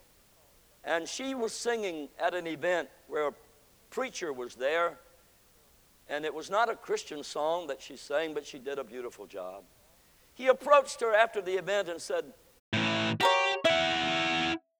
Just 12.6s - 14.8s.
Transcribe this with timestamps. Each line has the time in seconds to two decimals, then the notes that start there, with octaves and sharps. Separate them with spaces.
12.73 A2 E3
13.21 F#4 G4 A#4 C#5
13.65 E4 E5 F#5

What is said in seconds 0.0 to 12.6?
And she was singing at an event where preacher was there, and it was not a Christian song that she sang, but she did a beautiful job. He approached her after the event and said,